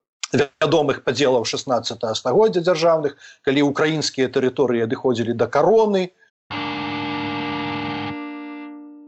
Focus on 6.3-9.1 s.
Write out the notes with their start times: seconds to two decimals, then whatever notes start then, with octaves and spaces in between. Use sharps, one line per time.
6.51 D2 G#2 A#3 D4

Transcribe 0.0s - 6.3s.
вядомых падзелаў 16 стагоддзя дзяржаўных калі украінскія тэрыторыі адыходзілі да кароны